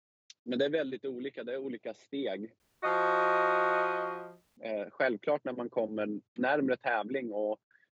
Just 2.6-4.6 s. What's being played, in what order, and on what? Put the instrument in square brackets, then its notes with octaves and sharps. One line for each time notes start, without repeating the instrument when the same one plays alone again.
[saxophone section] F3 F#4 D#5